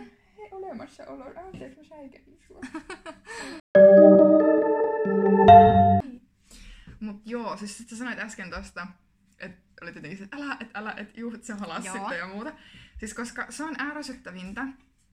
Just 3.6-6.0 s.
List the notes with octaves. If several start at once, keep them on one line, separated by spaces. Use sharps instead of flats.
G3 D5
D#4
D#4
A4
A4
A4
G3
A4
G2 F5
G2